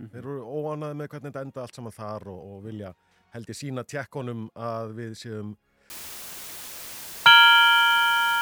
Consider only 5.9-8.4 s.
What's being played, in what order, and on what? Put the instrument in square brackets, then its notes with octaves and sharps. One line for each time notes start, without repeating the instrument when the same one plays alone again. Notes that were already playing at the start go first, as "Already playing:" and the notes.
[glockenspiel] A#5 F6 G#6 D7 F#7 G7